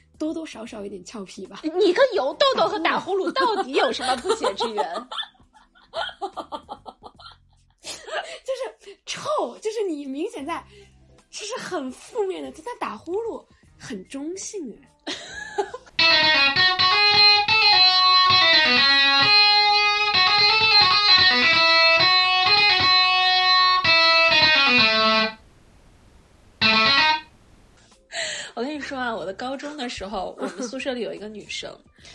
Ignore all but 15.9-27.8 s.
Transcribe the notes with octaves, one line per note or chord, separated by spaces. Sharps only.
E4
D#4
D#4
C#4
F#4
F#4
G#4
G#4
A4
G#4
F#4
F#4
E4
D#4
B3
C#4
G#4
F#4
G#4
G#4
A4
A4
G#4
F#4
G#4
F#4
F#4
B3
E4
E4
F#4
G#4
G#4
F#4
F#4
E4
D#4
D#4
C#4
B3
A3
A3
A3
C#4
D#4